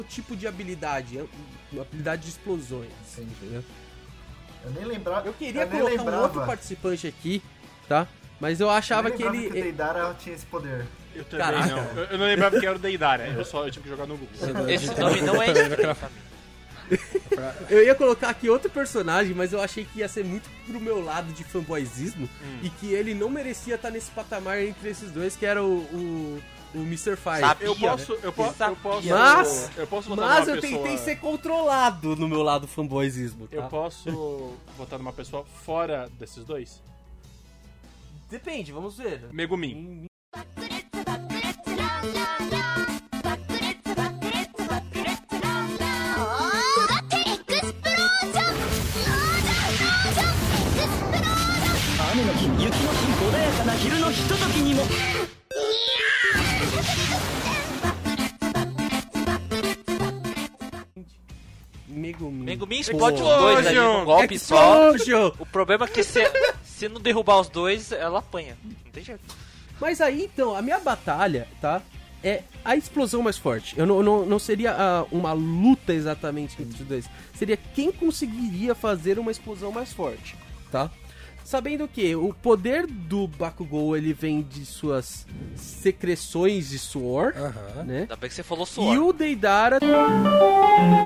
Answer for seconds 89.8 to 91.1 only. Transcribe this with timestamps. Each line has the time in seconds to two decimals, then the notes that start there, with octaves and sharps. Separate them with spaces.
89.82 D4
89.94 A4
90.08 C2
90.25 D5
90.41 G4
90.62 G#4
90.77 F3
90.92 G#4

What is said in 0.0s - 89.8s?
tipo de habilidade, habilidade de explosões. Sim. entendeu? Eu nem lembrava. Eu queria nem colocar um lembrava. outro participante aqui, tá? Mas eu achava eu que ele. que o Deidara tinha esse poder. Eu também Caraca. não. Eu, eu não lembrava que era o Deidara. Eu só eu tive que jogar no Google. Esse nome não é. Eu ia colocar aqui outro personagem, mas eu achei que ia ser muito pro meu lado de fanboyzismo Hum. e que ele não merecia estar nesse patamar entre esses dois, que era o, o, o Mr. Fire. Sabia, Eu posso, eu posso, eu Sabia. posso, Mas- eu posso votar Mas eu pessoa. tentei ser controlado no meu lado fanboyzismo, tá? Eu posso votar numa pessoa fora desses dois? Depende, vamos ver. Megumin. Megumin. Megumin explode os dois ali num golpe só. Explosion! O problema é que se, se não derrubar os dois, ela apanha. Não tem jeito. Mas aí, então, a minha batalha, tá? é a explosão mais forte. Eu não, não, não seria ah, uma luta exatamente entre os dois. Seria quem conseguiria fazer uma explosão mais forte, tá? Sabendo que o poder do Bakugou ele vem de suas secreções de suor, Aham. né? Ainda bem que você falou suor. E o Deidara